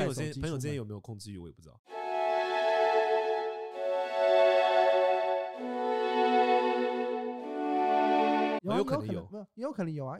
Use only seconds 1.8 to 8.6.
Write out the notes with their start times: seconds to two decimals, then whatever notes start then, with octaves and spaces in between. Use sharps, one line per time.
1.91 F#4 A4 E5 G#5
3.76 F#4 C#5 E5 A5
5.60 B3 F#4 A4
7.42 A3 D4 F#4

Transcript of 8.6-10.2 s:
有，有可能有，没有，也有可能有啊。